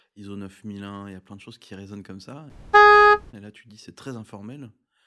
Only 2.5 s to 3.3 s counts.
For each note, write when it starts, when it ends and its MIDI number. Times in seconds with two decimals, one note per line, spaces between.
2.74 3.13 68
2.74 3.13 80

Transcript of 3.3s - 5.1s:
Et là, tu dis c'est très informel.